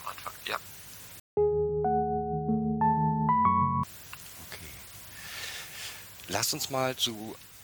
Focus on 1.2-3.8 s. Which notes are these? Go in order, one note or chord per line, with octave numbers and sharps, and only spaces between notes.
D#2 G#4
D#2
D#3
A3 F#5
D#2
D#2
D#3
A3
D#2
D#2 A5
D#3
A3
F#2 B5
F#2 C#6
C#3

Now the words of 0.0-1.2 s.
am Anfang. Ja.